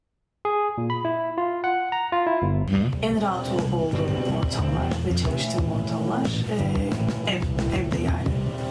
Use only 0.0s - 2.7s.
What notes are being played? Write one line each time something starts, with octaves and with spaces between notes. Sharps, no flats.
G#4
A#2
B5
E4
F4
F#5
A#5
F4
E4
G1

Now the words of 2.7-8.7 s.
en rahat ol- olduğum ortamlar ve çalıştığım ortamlar e, ev evde yani.